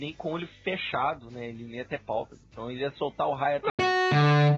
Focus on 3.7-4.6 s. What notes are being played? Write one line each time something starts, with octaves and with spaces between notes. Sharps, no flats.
F#4
D3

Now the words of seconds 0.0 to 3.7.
nem com o olho fechado, né? Ele nem ia ter pálpebra. Então ele ia soltar o raio até.